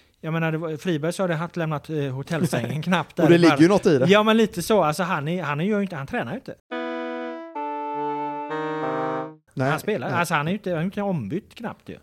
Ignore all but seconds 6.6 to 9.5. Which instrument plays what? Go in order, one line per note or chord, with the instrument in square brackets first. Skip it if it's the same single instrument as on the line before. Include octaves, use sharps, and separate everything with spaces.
[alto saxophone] B3 [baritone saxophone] E4
[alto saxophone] D4 [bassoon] A4
[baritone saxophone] D3
D#3
[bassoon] C3